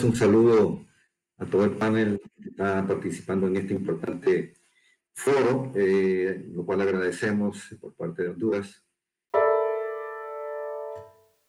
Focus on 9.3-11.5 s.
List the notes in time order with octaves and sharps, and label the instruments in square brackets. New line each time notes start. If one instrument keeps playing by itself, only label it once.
[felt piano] A4 A#4 D5 E5 B5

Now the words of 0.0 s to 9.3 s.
Un saludo a todo el panel que está participando en este importante foro, eh, lo cual agradecemos por parte de Honduras.